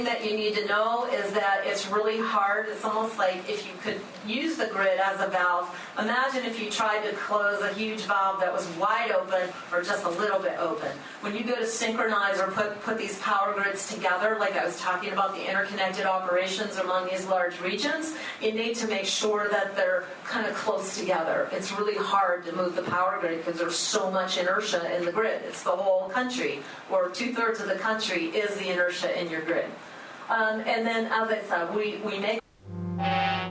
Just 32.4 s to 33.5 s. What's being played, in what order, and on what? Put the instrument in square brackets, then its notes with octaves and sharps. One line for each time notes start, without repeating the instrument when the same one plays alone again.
[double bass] G2 F3
[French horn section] E2 F#3 [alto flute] G5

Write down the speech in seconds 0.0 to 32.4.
that you need to know is that it's really hard. It's almost like if you could use the grid as a valve. Imagine if you tried to close a huge valve that was wide open or just a little bit open. When you go to synchronize or put, put these power grids together, like I was talking about the interconnected operations among these large regions, you need to make sure that they're kind of close together. It's really hard to move the power grid because there's so much inertia in the grid. It's the whole country, or two thirds of the country is the inertia in your grid. Um, and then, as I said, we, we make